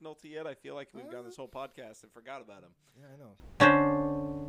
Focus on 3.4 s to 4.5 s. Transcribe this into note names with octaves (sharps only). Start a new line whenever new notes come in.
D3 C#4 D4 C5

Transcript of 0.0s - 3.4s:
Nolte yet? I feel like we've done this whole podcast and forgot about him. Yeah, I know.